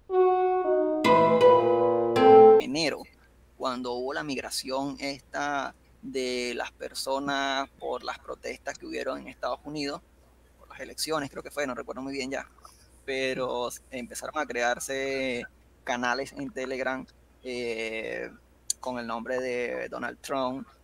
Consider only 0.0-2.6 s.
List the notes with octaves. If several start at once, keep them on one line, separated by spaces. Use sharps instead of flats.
F#4
D#4
E3 B4 C5
A#2 B4
C4 A4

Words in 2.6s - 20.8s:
enero, cuando hubo la migración esta de las personas por las protestas que hubieron en Estados Unidos elecciones, creo que fue, no recuerdo muy bien ya, pero empezaron a crearse canales en Telegram eh, con el nombre de Donald Trump.